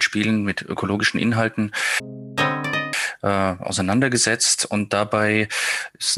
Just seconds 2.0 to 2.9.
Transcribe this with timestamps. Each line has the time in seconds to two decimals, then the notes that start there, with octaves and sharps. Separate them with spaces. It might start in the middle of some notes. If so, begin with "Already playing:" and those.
Already playing: C3 G#3
2.38 D3 G3 C4 C#5 D#5
2.64 D5
2.73 D#5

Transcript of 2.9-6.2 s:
äh, auseinandergesetzt und dabei ist